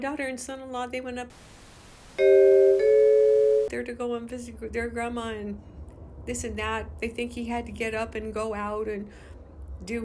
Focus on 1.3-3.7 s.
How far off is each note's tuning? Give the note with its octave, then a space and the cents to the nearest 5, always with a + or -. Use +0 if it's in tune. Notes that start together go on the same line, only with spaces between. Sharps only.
G4 +0 C5 +45 D#5 +0
A4 -30 C#5 +0